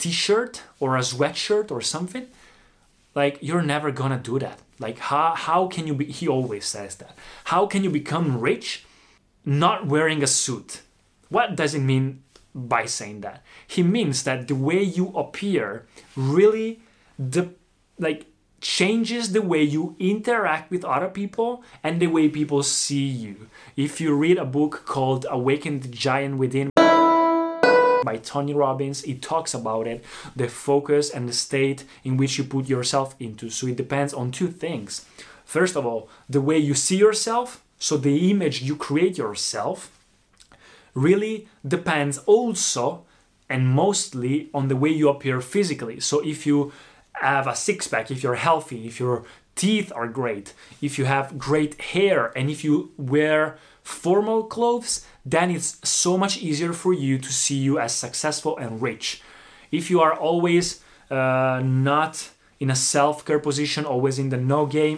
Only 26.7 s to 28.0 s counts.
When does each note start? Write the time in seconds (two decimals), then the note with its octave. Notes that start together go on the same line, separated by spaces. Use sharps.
26.77 E4
27.63 B4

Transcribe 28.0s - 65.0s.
by Tony Robbins, it talks about it, the focus and the state in which you put yourself into. So it depends on two things. First of all, the way you see yourself, so the image you create yourself, really depends also and mostly on the way you appear physically. So if you have a six pack, if you're healthy, if you're teeth are great, if you have great hair, and if you wear formal clothes, then it's so much easier for you to see you as successful and rich. If you are always uh, not in a self-care position, always in the no game,